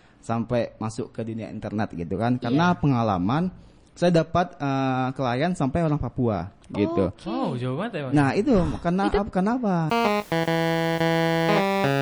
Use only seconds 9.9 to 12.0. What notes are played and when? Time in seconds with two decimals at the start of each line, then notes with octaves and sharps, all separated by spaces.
9.91 A#3
10.05 G#3
10.32 E3
10.47 E3
11.01 E3
11.49 G#3
11.56 G3
11.84 C#3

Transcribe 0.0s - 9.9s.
sampai masuk ke dunia internet gitu kan. Karena pengalaman saya dapat uh, klien sampai orang Papua gitu. Oh, jauh banget ya. Nah itu karena apa? Kenapa